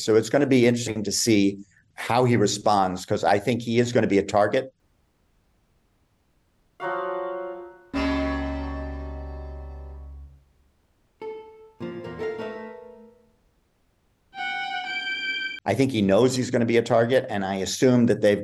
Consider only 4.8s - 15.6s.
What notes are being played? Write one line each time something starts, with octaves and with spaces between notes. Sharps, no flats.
F3 F#3 F#4 F5
C#2 B2 F#3 G3 A#3 C#4
A4
A#2 F3
E2 A#2 A#3
A4 A#4 E5 F5
A3 A#4 B4 E5
F#5 G5
G6 D7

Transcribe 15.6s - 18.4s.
I think he knows he's going to be a target, and I assume that they've